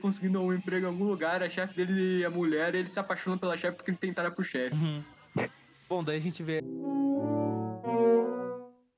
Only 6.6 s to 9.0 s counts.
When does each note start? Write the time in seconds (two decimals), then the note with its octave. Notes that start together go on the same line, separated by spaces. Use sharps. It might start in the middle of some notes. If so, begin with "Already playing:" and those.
Already playing: C3 E3
6.81 C#4
7.15 A2 F#3 D4
7.84 B2 F#3 A#3
8.18 B3